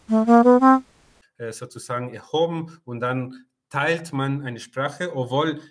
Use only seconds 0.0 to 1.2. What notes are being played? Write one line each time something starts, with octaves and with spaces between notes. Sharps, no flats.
A3
A#3
B3
C4